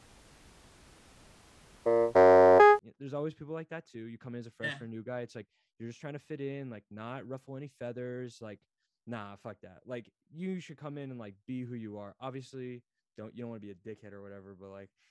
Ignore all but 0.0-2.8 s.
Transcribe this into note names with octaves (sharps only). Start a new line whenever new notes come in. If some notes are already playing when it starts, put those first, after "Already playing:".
A#2
F#2
G#4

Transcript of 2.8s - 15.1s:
there's always people like that too. You come in as a freshman new guy it's like you're just trying to fit in like not ruffle any feathers like nah fuck that. Like you should come in and like be who you are. Obviously don't you don't want to be a dickhead or whatever but like